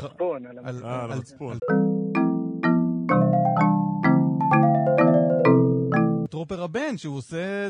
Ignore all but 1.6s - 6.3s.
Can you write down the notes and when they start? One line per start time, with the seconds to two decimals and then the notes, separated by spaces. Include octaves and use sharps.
1.62 B4
1.68 E3 G3 C4 A4
2.15 F3 A3 C4 E4
2.63 F3 B3 E4
3.09 C3 E3 G3 D4 C5
3.21 E5
3.33 F5
3.45 G5
3.57 E3 G3 D4 A5
4.03 D3 F3 A3 C4 E4
4.41 A5
4.51 D3 A3 E4 G5
4.63 F5
4.75 E5
4.87 C5
4.97 E3 B3 E4 D5
5.07 E5
5.14 D5
5.30 C5
5.39 B4
5.45 C3 F3 C4 E4 A4
5.92 E3 A3 E4